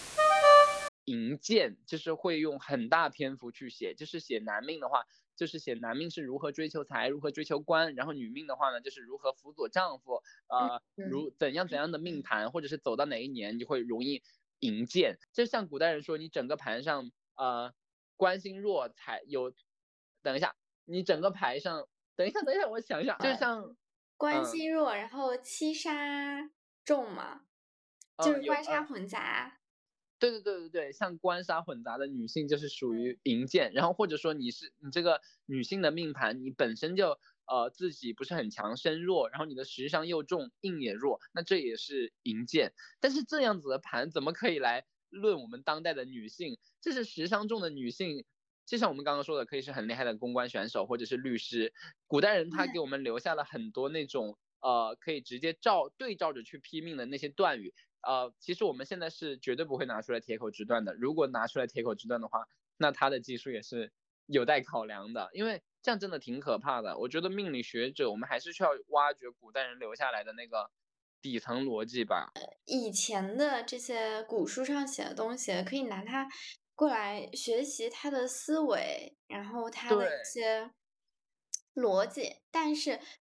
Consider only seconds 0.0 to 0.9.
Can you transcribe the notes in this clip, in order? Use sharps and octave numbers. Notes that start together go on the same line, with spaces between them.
D#5
G5
D5